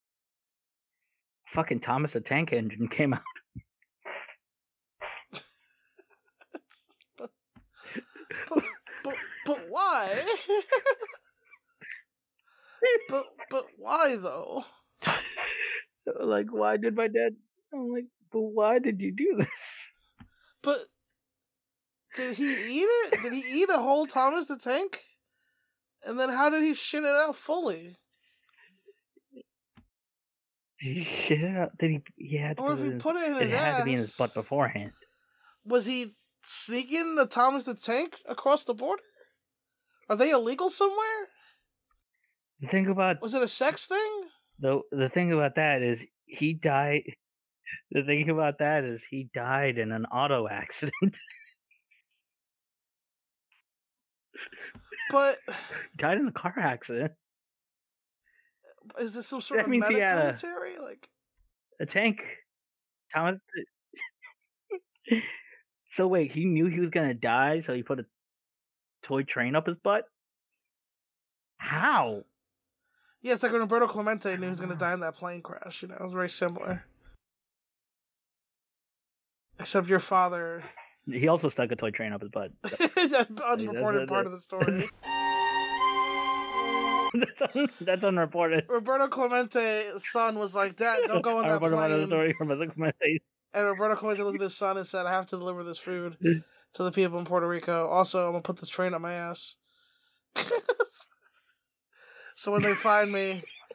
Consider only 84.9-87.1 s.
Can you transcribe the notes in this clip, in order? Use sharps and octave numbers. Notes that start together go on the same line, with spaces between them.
C#4 G4 A#5
C#4 G4 C6
A#3 C#4 G4 C6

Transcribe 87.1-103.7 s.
that's, un- that's unreported. Roberto Clemente's son was like, "Dad, don't go in that Unreported part of the plane." story from Clemente. And Roberto Clemente looked at his son and said, "I have to deliver this food to the people in Puerto Rico. Also, I'm gonna put this train up my ass. so when they find me,